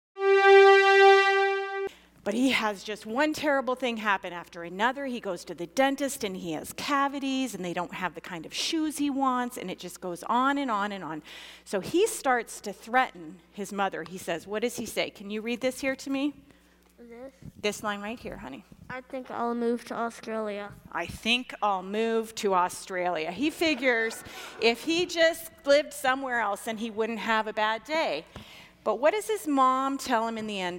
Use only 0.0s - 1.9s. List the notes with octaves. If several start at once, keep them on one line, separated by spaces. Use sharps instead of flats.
G4